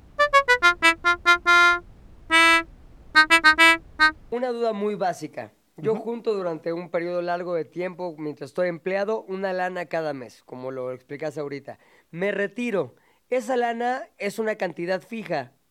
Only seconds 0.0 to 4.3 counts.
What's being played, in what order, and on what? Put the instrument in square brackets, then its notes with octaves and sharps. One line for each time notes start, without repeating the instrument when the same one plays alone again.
[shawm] D5
C#5
B4
F4
E4
F4
F4
F4
E4
D#4
E4
D#4
E4
D#4